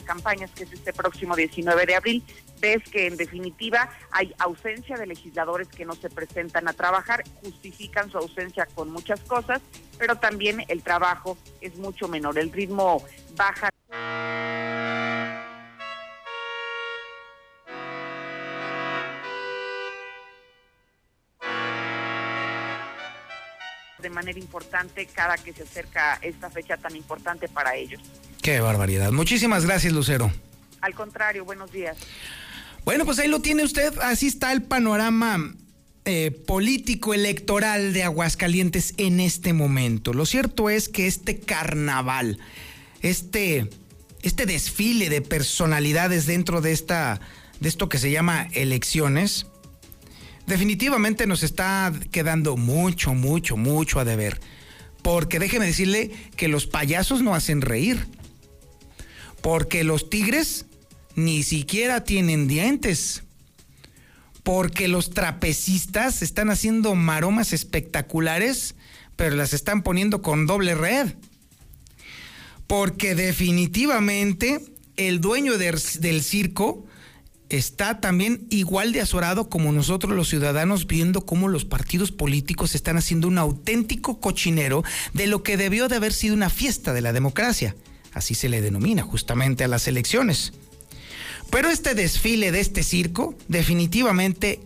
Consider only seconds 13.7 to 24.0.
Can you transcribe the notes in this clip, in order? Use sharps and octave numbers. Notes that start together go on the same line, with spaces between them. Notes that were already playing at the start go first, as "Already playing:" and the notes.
A#2 A#3 E4
D5 F#5
C#5 E5
A#4 C#5
C#3 F#3 B3 E4
G4 B4
F#4 A#4
G4 B4
A#2 F#3 C#4 E4 B4 D5
A#4 C#5
C#5 E5
D5 F#5
E5 G5
F#5 A#5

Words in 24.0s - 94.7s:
de manera importante cada que se acerca esta fecha tan importante para ellos. Qué barbaridad. Muchísimas gracias, Lucero. Al contrario, buenos días. Bueno, pues ahí lo tiene usted. Así está el panorama eh, político electoral de Aguascalientes en este momento. Lo cierto es que este carnaval, este, este desfile de personalidades dentro de esta, de esto que se llama elecciones, definitivamente nos está quedando mucho, mucho, mucho a deber. Porque déjeme decirle que los payasos no hacen reír. Porque los tigres ni siquiera tienen dientes. Porque los trapecistas están haciendo maromas espectaculares, pero las están poniendo con doble red. Porque definitivamente el dueño del circo está también igual de azorado como nosotros los ciudadanos viendo cómo los partidos políticos están haciendo un auténtico cochinero de lo que debió de haber sido una fiesta de la democracia. Así se le denomina justamente a las elecciones. Pero este desfile de este circo definitivamente